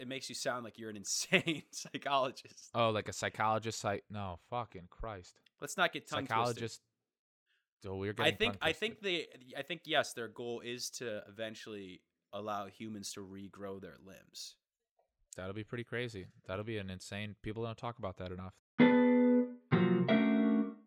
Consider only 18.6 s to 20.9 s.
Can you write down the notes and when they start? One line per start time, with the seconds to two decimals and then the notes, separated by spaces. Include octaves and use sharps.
18.80 B3 G#4 B4 D5 A5
19.72 C3 F3 F#3 A#3 F4 F#4
20.09 A3 C#4 D4 F#4 A#4 E5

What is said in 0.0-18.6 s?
It makes you sound like you're an insane psychologist. Oh, like a psychologist. Psych- no, fucking Christ. Let's not get tongue twisted. So we're I think I think they I think yes, their goal is to eventually allow humans to regrow their limbs. that'll be pretty crazy. That'll be an insane. People don't talk about that enough.